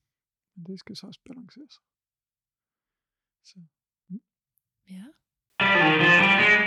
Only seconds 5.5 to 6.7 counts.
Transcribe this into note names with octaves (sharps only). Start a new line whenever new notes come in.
G3
F3
D#3
F3
G3
G#3